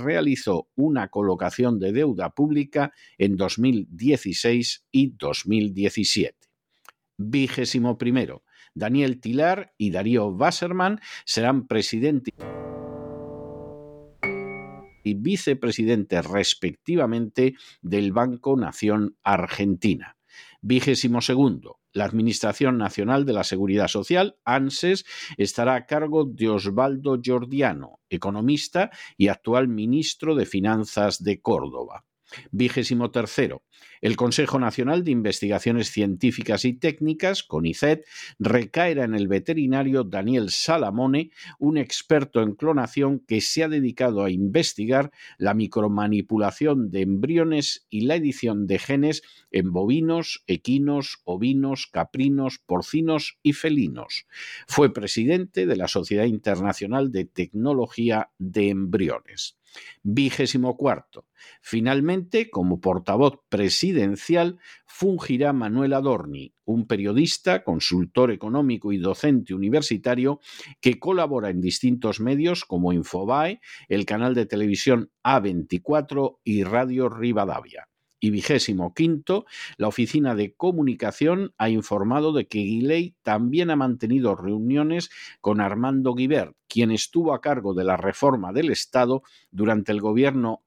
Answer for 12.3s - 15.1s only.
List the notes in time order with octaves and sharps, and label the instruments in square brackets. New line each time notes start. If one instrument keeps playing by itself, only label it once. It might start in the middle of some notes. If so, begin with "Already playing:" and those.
[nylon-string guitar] E2 A2 [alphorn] D3
[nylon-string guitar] C#3 G3 [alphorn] G4 [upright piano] C#7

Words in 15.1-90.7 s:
y vicepresidente respectivamente del Banco Nación Argentina. Vigésimo segundo. La Administración Nacional de la Seguridad Social, ANSES, estará a cargo de Osvaldo Giordiano, economista y actual ministro de Finanzas de Córdoba. Vigésimo tercero. El Consejo Nacional de Investigaciones Científicas y Técnicas, CONICET, recaerá en el veterinario Daniel Salamone, un experto en clonación que se ha dedicado a investigar la micromanipulación de embriones y la edición de genes en bovinos, equinos, ovinos, caprinos, porcinos y felinos. Fue presidente de la Sociedad Internacional de Tecnología de Embriones. Vigésimo cuarto. Finalmente, como portavoz presidencial, fungirá Manuel Adorni, un periodista, consultor económico y docente universitario que colabora en distintos medios como Infobae, el canal de televisión A24 y Radio Rivadavia y vigésimo quinto, la Oficina de Comunicación ha informado de que Guiley también ha mantenido reuniones con Armando Guibert, quien estuvo a cargo de la reforma del Estado durante el gobierno